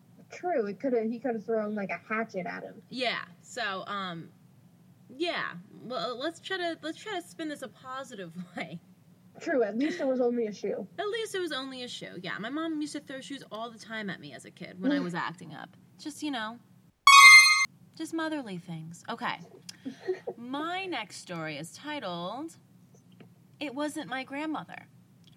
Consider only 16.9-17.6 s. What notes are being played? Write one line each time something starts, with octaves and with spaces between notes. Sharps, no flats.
C#6
D#6
C7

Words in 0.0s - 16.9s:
True. It could have. He could have thrown like a hatchet at him. Yeah. So, um, yeah. Well, let's try to let's try to spin this a positive way. True. At least it was only a shoe. At least it was only a shoe. Yeah, my mom used to throw shoes all the time at me as a kid when I was acting up. Just, you know,